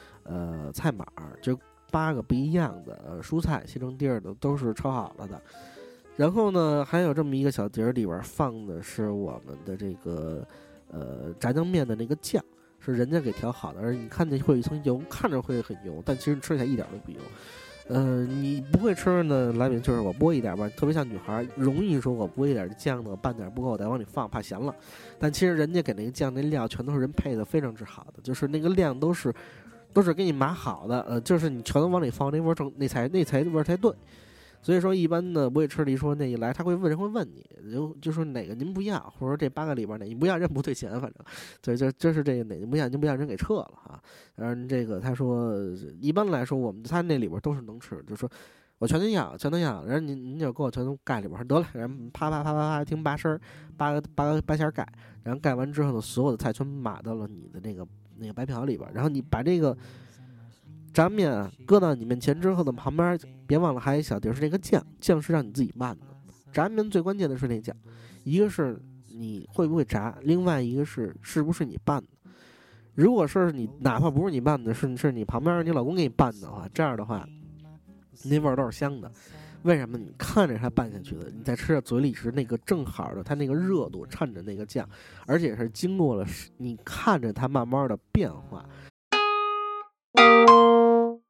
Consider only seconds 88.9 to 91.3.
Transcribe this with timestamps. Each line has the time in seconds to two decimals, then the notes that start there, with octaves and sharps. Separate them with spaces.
89.12 G#4
90.17 A#3 G4 F5 D#6
90.47 C6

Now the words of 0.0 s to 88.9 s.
呃菜码儿，就八个不一样的蔬菜切成丁儿的都是焯好了的。然后呢，还有这么一个小碟儿里边放的是我们的这个呃炸酱面的那个酱，是人家给调好的，而你看见会有一层油，看着会很油，但其实吃起来一点都不油。呃，你不会吃呢，来宾就是我拨一点吧，特别像女孩容易说我拨一点酱呢，半点不够我再往里放，怕咸了。但其实人家给那个酱那料全都是人配的非常之好的，就是那个量都是都是给你码好的，呃，就是你全都往里放，那味儿正那才那才味儿才对。所以说，一般的不会吃梨，说那一来，他会问人会问你，就就说哪个您不要，或者说这八个里边哪您不要，人不退钱，反正，对就就是这个哪您不要，您不要人给撤了哈。嗯，这个他说，一般来说我们他那里边都是能吃，就说我全都要，全都要，然后您您就给我全都盖里边得了，然后啪啪啪啪啪听八声，八个八个八下盖，然后盖完之后呢，所有的菜全码到了你的那个那个白瓢里边，然后你把这个。炸面，搁到你面前之后呢，旁边别忘了还有一小碟是那个酱，酱是让你自己拌的。炸面最关键的是那酱，一个是你会不会炸，另外一个是是不是你拌的。如果是你哪怕不是你拌的，是是你旁边你老公给你拌的话，这样的话，那味儿都是香的。为什么？你看着它拌下去的，你在吃到嘴里是那个正好的，它那个热度衬着那个酱，而且是经过了你看着它慢慢的变化。